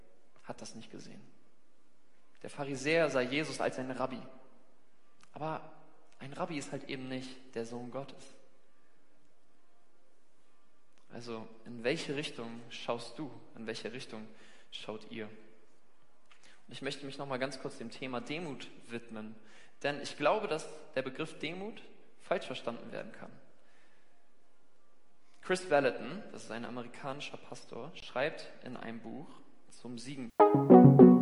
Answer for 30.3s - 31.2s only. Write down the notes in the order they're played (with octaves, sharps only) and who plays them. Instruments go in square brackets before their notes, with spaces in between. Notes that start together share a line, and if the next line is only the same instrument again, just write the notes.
[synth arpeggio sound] D#4 G#4
C#3
F#3 B3 F#4
C#3
F#3 B3 F#4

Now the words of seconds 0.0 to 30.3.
hat das nicht gesehen. Der Pharisäer sah Jesus als einen Rabbi. Aber ein Rabbi ist halt eben nicht der Sohn Gottes. Also in welche Richtung schaust du? In welche Richtung schaut ihr? Und ich möchte mich nochmal ganz kurz dem Thema Demut widmen. Denn ich glaube, dass der Begriff Demut falsch verstanden werden kann. Chris Valentin, das ist ein amerikanischer Pastor, schreibt in einem Buch, zum Siegen